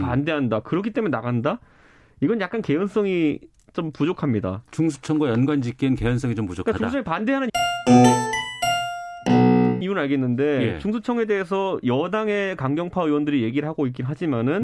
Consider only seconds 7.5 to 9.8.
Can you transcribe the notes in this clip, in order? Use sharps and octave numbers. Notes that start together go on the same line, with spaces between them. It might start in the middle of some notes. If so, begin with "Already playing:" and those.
F5
B2
A4
B5
F5
B1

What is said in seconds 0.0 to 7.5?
반대한다. 그렇기 때문에 나간다. 이건 약간 개연성이 좀 부족합니다. 중수청과 연관 짓기엔 개연성이 좀 부족하다. 그러니까 중수청이 반대하는